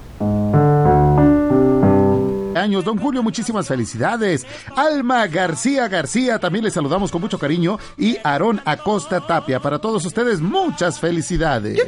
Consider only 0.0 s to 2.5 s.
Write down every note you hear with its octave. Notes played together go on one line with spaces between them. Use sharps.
G#2
D3
D2
D4
C3
G2
G2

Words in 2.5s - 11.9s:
años. Don Julio, muchísimas felicidades. Alma García García, también le saludamos con mucho cariño. Y Aarón Acosta Tapia, para todos ustedes, muchas felicidades. Yo